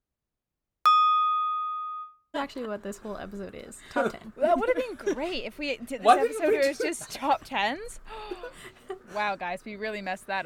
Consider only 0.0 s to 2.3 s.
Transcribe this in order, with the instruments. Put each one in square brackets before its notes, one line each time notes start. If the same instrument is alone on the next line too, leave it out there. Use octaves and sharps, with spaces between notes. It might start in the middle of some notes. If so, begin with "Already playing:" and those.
[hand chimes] D#6